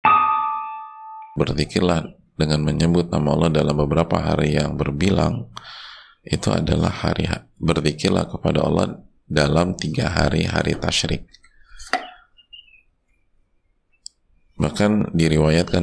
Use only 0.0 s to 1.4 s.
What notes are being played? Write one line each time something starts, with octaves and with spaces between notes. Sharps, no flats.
A5 D6 D#6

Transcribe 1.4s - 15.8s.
berzikirlah dengan menyebut nama Allah dalam beberapa hari yang berbilang itu adalah hari berzikirlah kepada Allah dalam tiga hari hari tasyrik Bahkan diriwayatkan